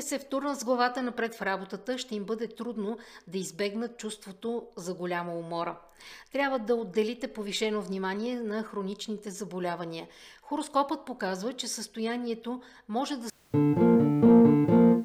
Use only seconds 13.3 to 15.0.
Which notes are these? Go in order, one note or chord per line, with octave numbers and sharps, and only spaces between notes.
D3
F3 A#3
D3
F3 A#3
D3
F3 A#3